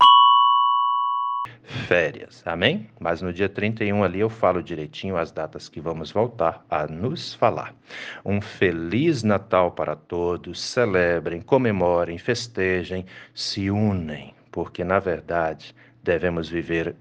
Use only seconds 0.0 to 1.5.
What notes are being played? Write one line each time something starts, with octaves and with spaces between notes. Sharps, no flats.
B5 C#6 F#7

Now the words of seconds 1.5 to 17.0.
férias, amém? Mas no dia 31 ali eu falo direitinho as datas que vamos voltar a nos falar. Um feliz Natal para todos, celebrem, comemorem, festejem, se unem, porque na verdade devemos viver